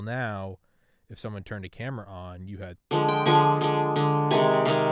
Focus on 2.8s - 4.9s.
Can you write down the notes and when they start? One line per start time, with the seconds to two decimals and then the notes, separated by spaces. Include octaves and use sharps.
2.91 D3 F3 G#3
3.08 G5
3.26 D3 F3 G#3 G#5
3.61 D3 G#3
3.96 D3 G#3
4.31 C3 D#3 G#3 G#5
4.65 C3 D#3 G#3 F5